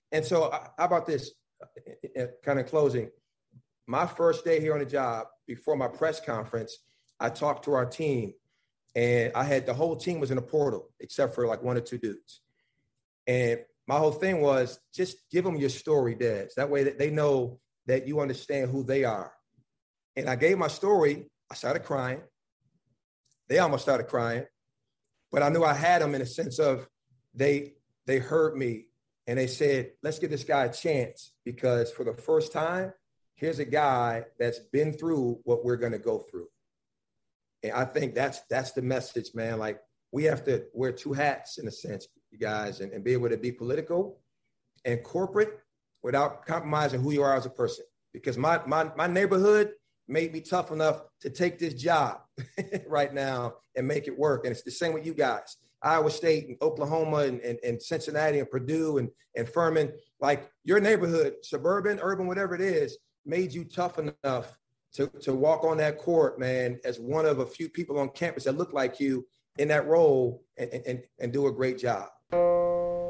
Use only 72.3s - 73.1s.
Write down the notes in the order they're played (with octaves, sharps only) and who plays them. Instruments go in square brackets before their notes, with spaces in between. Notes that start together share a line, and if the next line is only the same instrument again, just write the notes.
[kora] F3